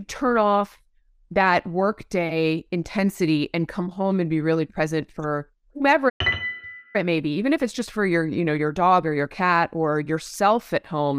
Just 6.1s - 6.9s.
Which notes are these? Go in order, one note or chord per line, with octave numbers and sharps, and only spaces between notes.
F#7
B6
F#7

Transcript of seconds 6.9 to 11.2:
it may be, even if it's just for your, you know, your dog or your cat or yourself at home?